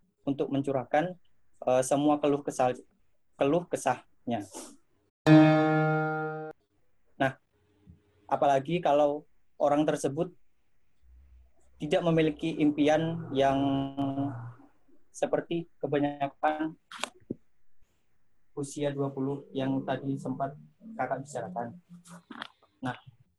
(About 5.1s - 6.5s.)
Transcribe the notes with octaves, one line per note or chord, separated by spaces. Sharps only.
D#3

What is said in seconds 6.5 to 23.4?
Nah, apalagi kalau orang tersebut tidak memiliki impian yang seperti kebanyakan usia 20 yang tadi sempat kakak bicarakan. Nah,